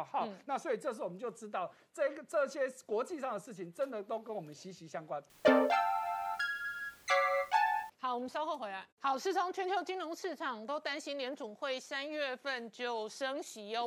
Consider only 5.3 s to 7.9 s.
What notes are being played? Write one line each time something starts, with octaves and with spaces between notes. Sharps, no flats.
C4 A4 A#4 C5 D5 D#5
F5 G5 A5 E6
F6 G#6
C#5 F#5 D6 E6 B6 C7
F#5 G#5 A5 A6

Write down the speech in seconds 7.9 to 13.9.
好，我们稍后回来。好，是从全球金融市场都担心联总会三月份就升息哦。